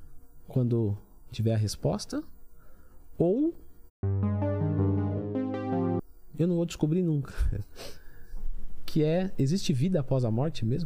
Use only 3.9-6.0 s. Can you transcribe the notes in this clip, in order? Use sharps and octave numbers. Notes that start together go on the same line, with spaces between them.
G2
G#3
D4
D#3
G2
G#3
G#2
C4
G4
F3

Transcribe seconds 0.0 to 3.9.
quando tiver a resposta, ou